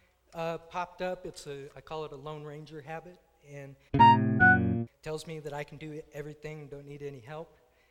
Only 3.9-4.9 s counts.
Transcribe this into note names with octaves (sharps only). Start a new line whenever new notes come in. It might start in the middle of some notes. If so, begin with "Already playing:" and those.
C#3
A2 C3 A#5
F#2 A#2 F#5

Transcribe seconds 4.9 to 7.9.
tells me that I can do everything, don't need any help.